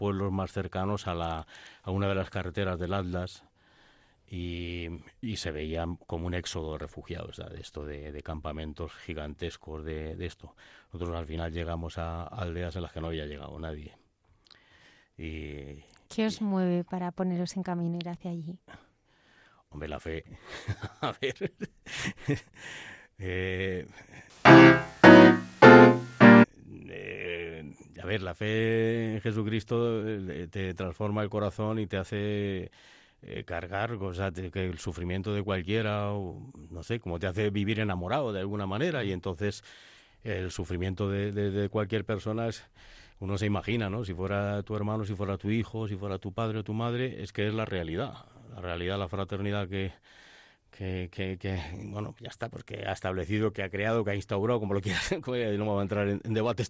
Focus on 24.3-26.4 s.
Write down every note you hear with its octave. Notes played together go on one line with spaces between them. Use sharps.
C#2 C3 E3
A2 F#3 B3 D#4
B2 G#3 C4 F4 A4
A#2 G3 A#3 D4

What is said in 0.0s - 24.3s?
pueblos más cercanos a, la, a una de las carreteras del Atlas. Y, y se veía como un éxodo de refugiados, de esto de, campamentos gigantescos de, de, esto. Nosotros al final llegamos a aldeas en las que no había llegado nadie. Y, ¿Qué os mueve para poneros en camino ir hacia allí? Hombre, la fe. a ver. Eh,